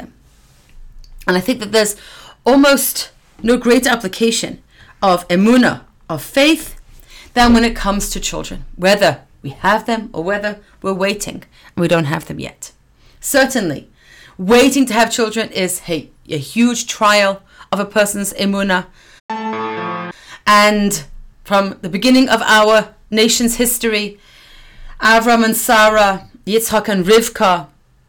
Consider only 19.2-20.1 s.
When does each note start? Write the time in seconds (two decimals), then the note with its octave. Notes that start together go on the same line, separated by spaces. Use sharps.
19.30 A3 A5
19.53 A2
19.77 F3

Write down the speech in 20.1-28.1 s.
And from the beginning of our nation's history, Avram and Sarah, Yitzhak and Rivka,